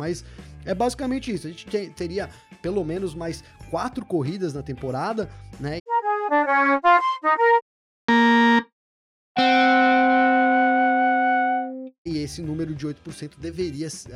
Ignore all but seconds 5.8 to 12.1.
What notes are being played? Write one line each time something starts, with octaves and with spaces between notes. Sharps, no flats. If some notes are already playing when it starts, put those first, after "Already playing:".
A#4
G#4
D4
C#4
F4
C6
D#4
A#4
A#3
C4 F#5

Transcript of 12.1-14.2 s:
E esse número de 8% deveria,